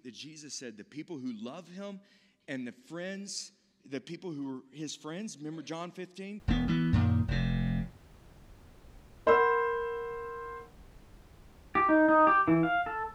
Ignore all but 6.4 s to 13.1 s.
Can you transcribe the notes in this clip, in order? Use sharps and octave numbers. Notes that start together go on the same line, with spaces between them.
E1 B3
E3 B3
F#2 A#2 D#3
F1 C3
A#4 C5 F#5 B5 C6 E6
G4
D#4
D#4
G4
E3
F5
A4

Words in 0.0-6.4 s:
that Jesus said the people who love him and the friends the people who were his friends, remember John 15,